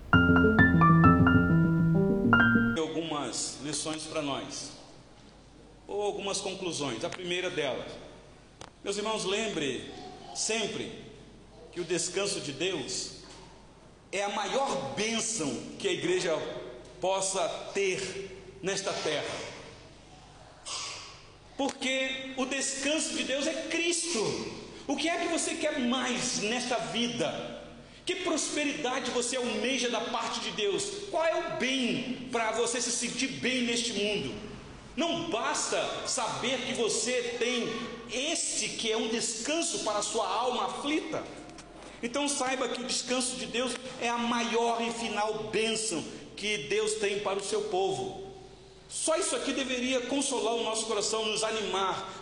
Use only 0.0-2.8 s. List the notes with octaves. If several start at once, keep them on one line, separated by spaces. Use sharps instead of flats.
F2 F6
F2
F6
A3
F2 A6
E3
D6
E3
F2 E6
F2
F6
F2
E3
E3
E3
G3
A#3
A#2
F6
A#2 G6
A#3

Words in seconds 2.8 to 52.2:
algumas lições para nós, ou algumas conclusões. A primeira delas, meus irmãos, lembre sempre que o descanso de Deus é a maior bênção que a igreja possa ter nesta terra. Porque o descanso de Deus é Cristo. O que é que você quer mais nesta vida? Que prosperidade você almeja da parte de Deus? Qual é o bem para você se sentir bem neste mundo? Não basta saber que você tem este que é um descanso para a sua alma aflita. Então saiba que o descanso de Deus é a maior e final bênção que Deus tem para o seu povo. Só isso aqui deveria consolar o nosso coração, nos animar,